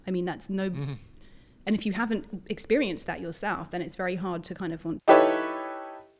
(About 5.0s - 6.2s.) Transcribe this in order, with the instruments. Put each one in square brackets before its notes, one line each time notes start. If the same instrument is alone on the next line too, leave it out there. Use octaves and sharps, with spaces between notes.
[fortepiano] D#4 E4 G4 A4 B4 C#5